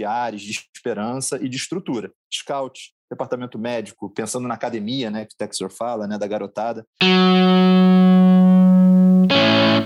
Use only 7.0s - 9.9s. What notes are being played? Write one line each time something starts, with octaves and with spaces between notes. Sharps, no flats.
F#3
A2 C#4